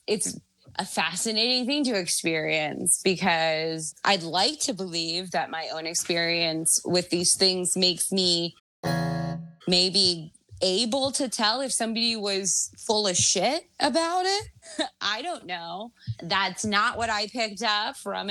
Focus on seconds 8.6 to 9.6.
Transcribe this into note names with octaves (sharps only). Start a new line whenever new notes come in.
E2 C#3 G#5